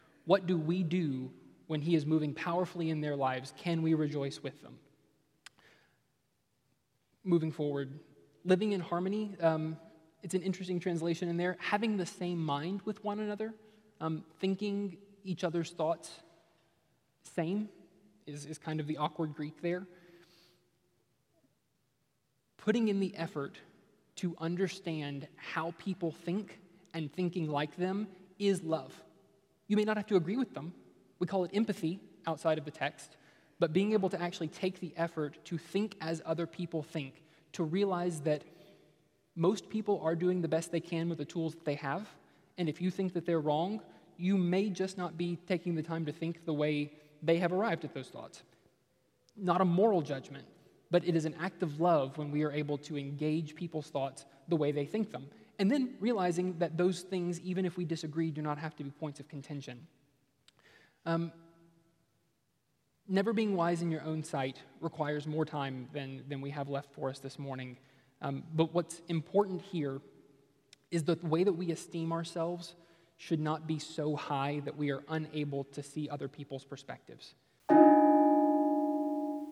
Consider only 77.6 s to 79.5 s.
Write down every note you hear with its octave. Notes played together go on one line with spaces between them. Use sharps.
D4 D#4 F4 D#5 G#5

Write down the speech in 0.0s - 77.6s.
what do we do when He is moving powerfully in their lives? Can we rejoice with them? Moving forward, living in harmony, um, it's an interesting translation in there. Having the same mind with one another, um, thinking each other's thoughts same is, is kind of the awkward Greek there. Putting in the effort to understand how people think and thinking like them is love. You may not have to agree with them. We call it empathy outside of the text, but being able to actually take the effort to think as other people think, to realize that most people are doing the best they can with the tools that they have. And if you think that they're wrong, you may just not be taking the time to think the way they have arrived at those thoughts. Not a moral judgment, but it is an act of love when we are able to engage people's thoughts the way they think them. And then realizing that those things, even if we disagree, do not have to be points of contention. Um, never being wise in your own sight requires more time than, than we have left for us this morning. Um, but what's important here is the way that we esteem ourselves should not be so high that we are unable to see other people's perspectives.